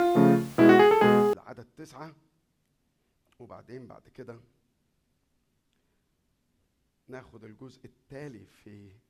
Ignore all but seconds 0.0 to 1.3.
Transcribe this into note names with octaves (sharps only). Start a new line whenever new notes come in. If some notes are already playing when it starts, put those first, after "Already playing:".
Already playing: F4
C#3 F3 A3
B2 G#3 E4
F#4
G#4
A4
B2 G#3 G#4